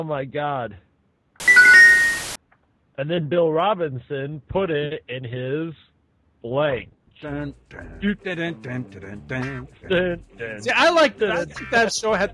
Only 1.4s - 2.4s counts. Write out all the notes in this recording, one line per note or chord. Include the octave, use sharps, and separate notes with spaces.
B6
F#6
C7
A#6